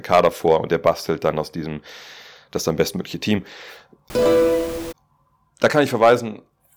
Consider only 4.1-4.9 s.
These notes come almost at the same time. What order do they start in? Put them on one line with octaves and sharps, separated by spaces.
B4 E5 D5 E4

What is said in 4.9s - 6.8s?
Da kann ich verweisen